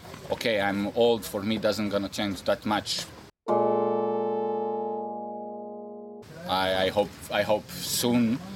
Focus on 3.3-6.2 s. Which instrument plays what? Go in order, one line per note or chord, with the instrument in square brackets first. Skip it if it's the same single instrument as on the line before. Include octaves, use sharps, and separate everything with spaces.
[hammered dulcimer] A#2 G#3 C6 [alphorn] A4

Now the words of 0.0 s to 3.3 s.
Okay i'm old for me doesn't gonna change that much.